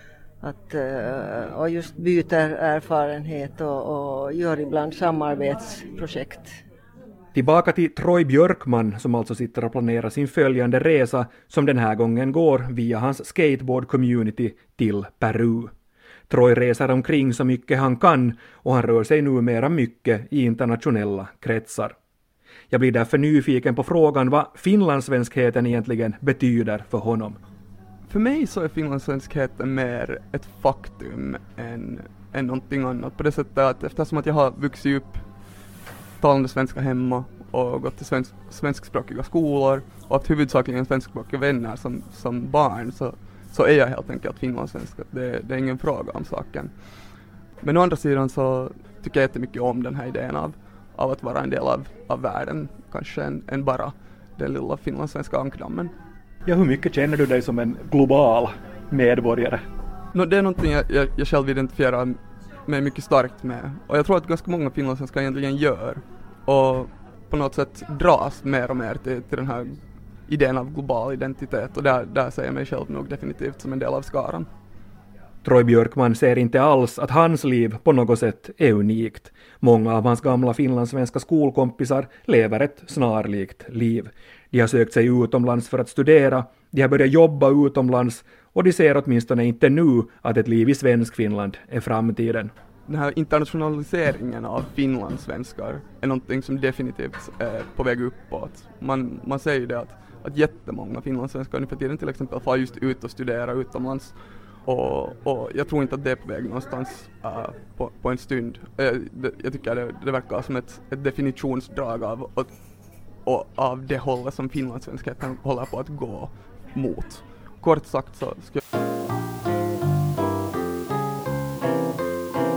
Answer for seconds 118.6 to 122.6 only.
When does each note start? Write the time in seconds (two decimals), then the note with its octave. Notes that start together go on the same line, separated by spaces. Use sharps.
118.73 A#2 G#3 C#4 F4
119.09 A#1 G4
119.45 G#2 F3 F4
119.82 G1 F4
120.17 G2 G3 A#3 E4
120.54 F2 G4
120.89 C#3 G3 G#4
121.26 C#2 C5
121.61 C3 E3 A#3 C#4 C#5
121.99 F2 C5
122.34 C3 E3 A#3 C#4 C5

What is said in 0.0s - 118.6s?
Att, och just byter erfarenhet och, och gör ibland samarbetsprojekt Tillbaka till Troy Björkman som alltså sitter och planerar sin följande resa som den här gången går via hans skateboard-community till Peru. Troy reser omkring så mycket han kan och han rör sig numera mycket i internationella kretsar. Jag blir därför nyfiken på frågan vad finlandssvenskheten egentligen betyder för honom. För mig så är finlandssvenskheten mer ett faktum än, än någonting annat på det sättet att eftersom att jag har vuxit upp talande svenska hemma och gått till svensk, svenskspråkiga skolor och haft huvudsakligen svenskspråkiga vänner som, som barn så, så är jag helt enkelt finlandssvensk. Det, det är ingen fråga om saken. Men å andra sidan så tycker jag jättemycket om den här idén av, av att vara en del av, av världen, kanske än, än bara den lilla finlandssvenska ankdammen. Ja, hur mycket känner du dig som en global medborgare? No, det är någonting jag, jag, jag själv identifierar mig mycket starkt med. Och jag tror att ganska många finlandssvenskar egentligen gör. Och på något sätt dras mer och mer till, till den här idén av global identitet och där, där ser jag mig själv nog definitivt som en del av skaran. Troy Björkman ser inte alls att hans liv på något sätt är unikt. Många av hans gamla finlandssvenska skolkompisar lever ett snarlikt liv. De har sökt sig utomlands för att studera, de har börjat jobba utomlands och de ser åtminstone inte nu att ett liv i Svenskfinland är framtiden. Den här internationaliseringen av finlandssvenskar är någonting som definitivt är på väg uppåt. Man, man säger det att, att jättemånga finlandssvenskar nu för tiden till exempel far just ut och studerar utomlands och, och, jag tror inte att det är på väg någonstans uh, på, på, en stund. Uh, det, jag tycker det, det verkar som ett, ett definitionsdrag av, och, och av det hållet som finlandssvenskheten håller på att gå mot kort sagt så skulle